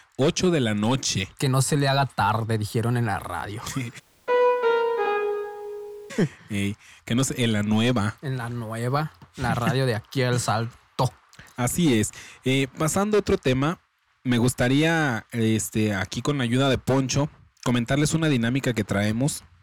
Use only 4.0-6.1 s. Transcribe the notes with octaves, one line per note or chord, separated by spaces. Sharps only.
B4
A#4
G#4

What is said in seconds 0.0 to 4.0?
8 de la noche. Que no se le haga tarde, dijeron en la radio.